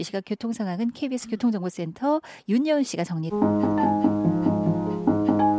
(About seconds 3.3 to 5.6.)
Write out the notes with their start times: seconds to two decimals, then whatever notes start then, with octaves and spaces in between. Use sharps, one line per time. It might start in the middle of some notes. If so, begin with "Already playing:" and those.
Already playing: G#3
3.42 G#2
3.63 G#2
3.78 A5
3.83 G#2 G#5
4.04 G#2
4.24 F3
4.46 G#2
4.66 F3
4.86 G#3
5.07 G#2
5.28 G#2
5.39 G#5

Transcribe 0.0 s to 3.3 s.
이 시각 교통 상황은 KBS 교통정보센터 윤여은 씨가 정리해